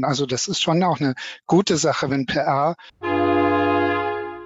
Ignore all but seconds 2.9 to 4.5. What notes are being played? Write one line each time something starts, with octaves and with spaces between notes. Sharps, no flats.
G2 F4 G#4